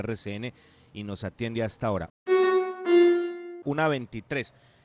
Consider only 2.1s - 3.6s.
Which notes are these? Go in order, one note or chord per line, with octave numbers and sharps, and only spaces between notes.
F#4
F4